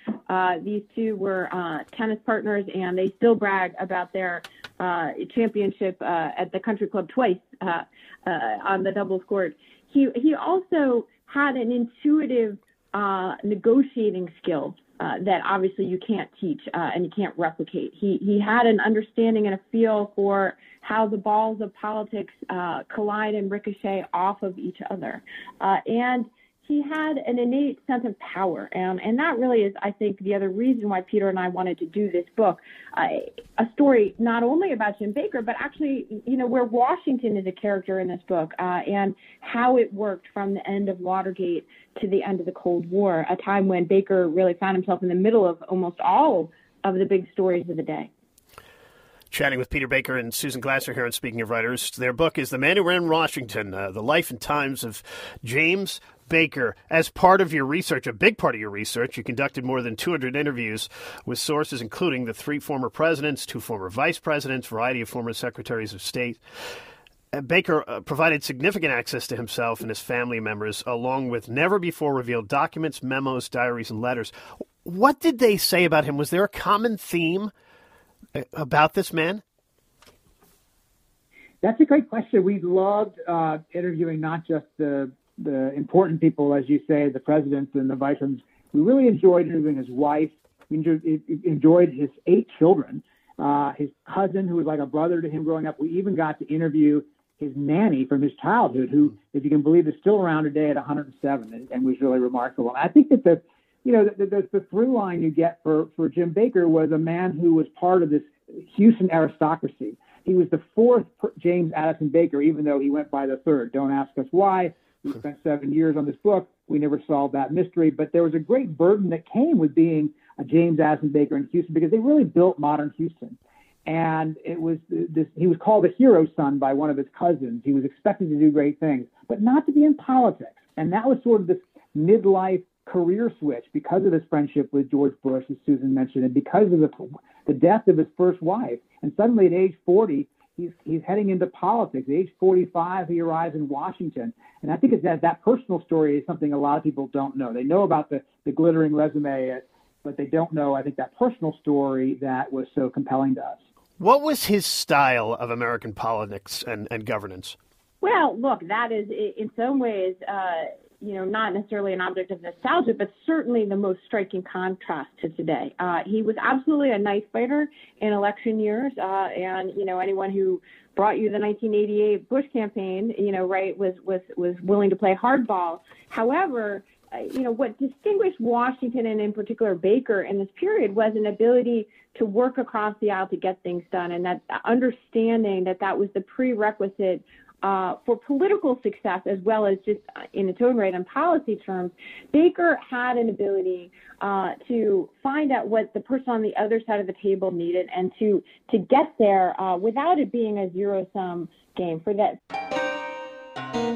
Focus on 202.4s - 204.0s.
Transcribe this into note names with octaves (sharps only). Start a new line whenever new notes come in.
F#2 G5
C4 D#4 D5 A#5
C3 F#5
A#3 B3 D#4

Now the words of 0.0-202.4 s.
Uh, these two were uh, tennis partners, and they still brag about their uh, championship uh, at the country club twice uh, on the doubles court. He he also had an intuitive negotiating skill uh, that obviously you can't teach uh, and you can't replicate. He he had an understanding and a feel for how the balls of politics uh, collide and ricochet off of each other, uh, and he had an innate sense of power, and and that really is, I think, the other reason why Peter and I wanted to do this book, uh, a story not only about Jim Baker, but actually, you know, where Washington is a character in this book, uh, and how it worked from the end of Watergate to the end of the Cold War, a time when Baker really found himself in the middle of almost all of the big stories of the day chatting with Peter Baker and Susan Glasser here on Speaking of Writers. Their book is The Man Who Ran Washington, uh, The Life and Times of James Baker, as part of your research, a big part of your research, you conducted more than 200 interviews with sources including the three former presidents, two former vice presidents, variety of former secretaries of state. Uh, Baker uh, provided significant access to himself and his family members, along with never before revealed documents, memos, diaries, and letters. What did they say about him? Was there a common theme about this man? That's a great question. We loved uh, interviewing not just the the important people, as you say, the presidents and the vice presidents. We really enjoyed interviewing his wife. We enjoyed his eight children, uh, his cousin, who was like a brother to him growing up. We even got to interview his nanny from his childhood, who, if you can believe, is still around today at 107, and, and was really remarkable. I think that the, you know, the, the, the through line you get for for Jim Baker was a man who was part of this Houston aristocracy He was the fourth James Addison Baker, even though he went by the third. Don't ask us why. We spent seven years on this book. We never solved that mystery, but there was a great burden that came with being a James Addison Baker in Houston because they really built modern Houston. And it was this, he was called a hero son by one of his cousins. He was expected to do great things, but not to be in politics. And that was sort of this midlife career switch because of his friendship with George Bush, as Susan mentioned, and because of the, the death of his first wife. And suddenly at age 40, he's, he's heading into politics. At age 45, he arrives in Washington. And I think it's that, that personal story is something a lot of people don't know. They know about the, the glittering resume, but they don't know, I think, that personal story that was so compelling to us. What was his style of American politics and, and governance? Well, look, that is in some ways, uh, you know, not necessarily an object of nostalgia, but certainly the most striking contrast to today. Uh, he was absolutely a knife fighter in election years, uh, and you know, anyone who brought you the 1988 Bush campaign, you know, right, was was was willing to play hardball. However, uh, you know, what distinguished Washington and in particular Baker in this period was an ability to work across the aisle to get things done, and that understanding that that was the prerequisite uh, for political success as well as just in its own right on policy terms, Baker had an ability uh, to find out what the person on the other side of the table needed and to to get there uh, without it being a zero sum game for that